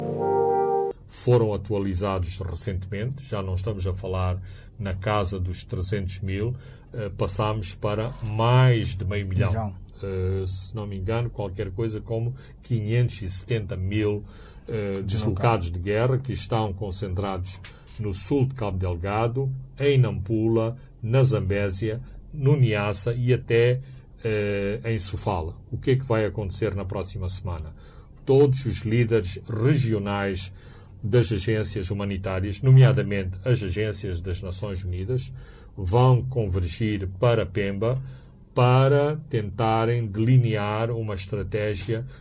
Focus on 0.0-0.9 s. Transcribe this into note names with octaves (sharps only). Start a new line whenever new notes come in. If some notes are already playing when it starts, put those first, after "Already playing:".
Already playing: G2 D3 F3 A#3
G4 A#4
G4 A#4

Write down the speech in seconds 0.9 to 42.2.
foram atualizados recentemente, já não estamos a falar na casa dos 300 mil, uh, passamos para mais de meio milhão. Uh, se não me engano, qualquer coisa como 570 mil uh, deslocados de guerra que estão concentrados no sul de Cabo Delgado, em Nampula, na Zambésia, no Niassa e até em Sofala. O que é que vai acontecer na próxima semana? Todos os líderes regionais das agências humanitárias, nomeadamente as agências das Nações Unidas, vão convergir para Pemba para tentarem delinear uma estratégia